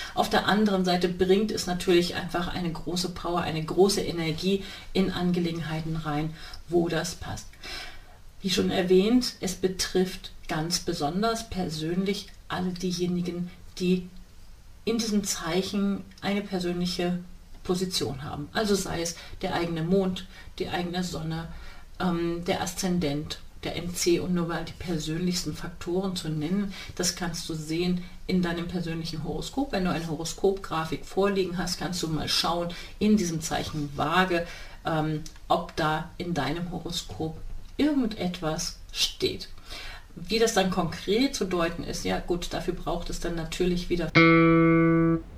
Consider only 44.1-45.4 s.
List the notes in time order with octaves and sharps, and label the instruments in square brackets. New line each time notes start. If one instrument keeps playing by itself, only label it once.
[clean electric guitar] E3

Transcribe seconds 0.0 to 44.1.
Auf der anderen Seite bringt es natürlich einfach eine große Power, eine große Energie in Angelegenheiten rein, wo das passt. Wie schon erwähnt, es betrifft ganz besonders persönlich alle diejenigen, die in diesem Zeichen eine persönliche Position haben. Also sei es der eigene Mond, die eigene Sonne, ähm, der Aszendent, der MC und nur mal die persönlichsten Faktoren zu nennen, das kannst du sehen in deinem persönlichen Horoskop. Wenn du eine Horoskopgrafik vorliegen hast, kannst du mal schauen in diesem Zeichen Waage, ähm, ob da in deinem Horoskop irgendetwas steht. Wie das dann konkret zu deuten ist, ja gut, dafür braucht es dann natürlich wieder